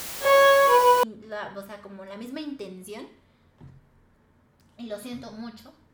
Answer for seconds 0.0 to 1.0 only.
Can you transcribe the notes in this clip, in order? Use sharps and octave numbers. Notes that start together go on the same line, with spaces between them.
C#5
B4